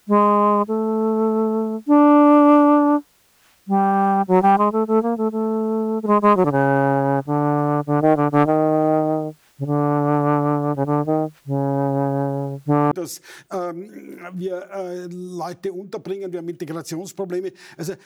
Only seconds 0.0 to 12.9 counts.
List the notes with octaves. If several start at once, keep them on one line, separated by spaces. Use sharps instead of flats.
G#3
A3
D4
G3
F#3
G3
G#3
A3
A3
A#3
A3
A3
A3
G#3
G#3
F#3
D3
C#3
D3
D3
D#3
D3
D3
D#3
C#3
D3
C#3
D3
D#3
C#3
D3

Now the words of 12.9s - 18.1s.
dass ähm, wir äh, Leute unterbringen. Wir haben Integrationsprobleme. Also